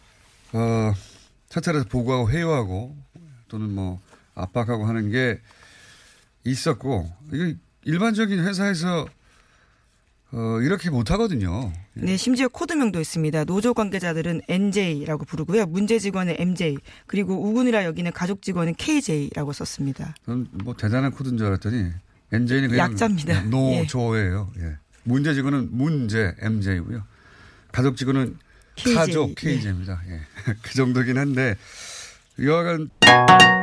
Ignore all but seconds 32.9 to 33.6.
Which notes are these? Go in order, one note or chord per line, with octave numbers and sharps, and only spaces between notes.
B2 G#5 A#5
F#3
A#5